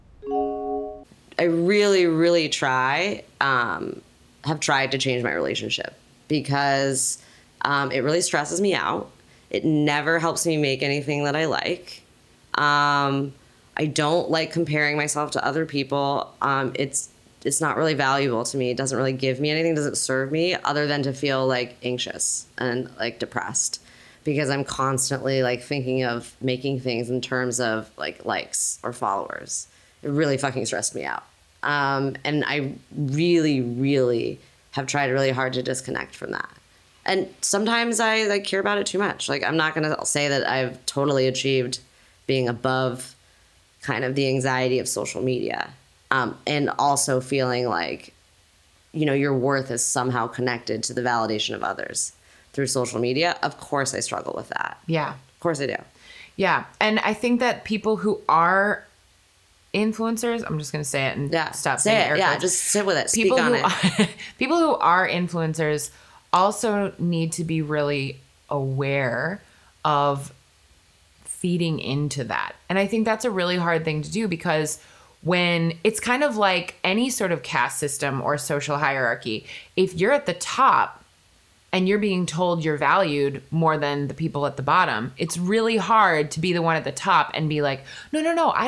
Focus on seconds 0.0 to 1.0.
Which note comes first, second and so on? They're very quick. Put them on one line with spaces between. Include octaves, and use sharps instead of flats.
G#4 C#4 F#5 D#5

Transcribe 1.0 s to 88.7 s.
I really, really try, um, have tried to change my relationship because um, it really stresses me out. It never helps me make anything that I like. Um, I don't like comparing myself to other people. Um, it's it's not really valuable to me. It doesn't really give me anything. It doesn't serve me other than to feel like anxious and like depressed because I'm constantly like thinking of making things in terms of like likes or followers. It really fucking stressed me out. Um, and I really, really have tried really hard to disconnect from that. And sometimes I like care about it too much. Like I'm not gonna say that I've totally achieved being above kind of the anxiety of social media, um, and also feeling like you know your worth is somehow connected to the validation of others through social media. Of course, I struggle with that. Yeah. Of course, I do. Yeah. And I think that people who are influencers, I'm just going to say it and Yeah, stop say saying it. Yeah, just sit with it. Speak people on who it. Are, people who are influencers also need to be really aware of feeding into that. And I think that's a really hard thing to do because when it's kind of like any sort of caste system or social hierarchy, if you're at the top and you're being told you're valued more than the people at the bottom, it's really hard to be the one at the top and be like, no, no, no, I